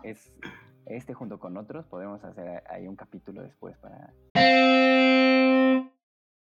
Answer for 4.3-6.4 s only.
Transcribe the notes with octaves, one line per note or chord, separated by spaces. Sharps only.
C4 F5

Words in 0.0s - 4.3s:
Es este junto con otros podemos hacer ahí un capítulo después para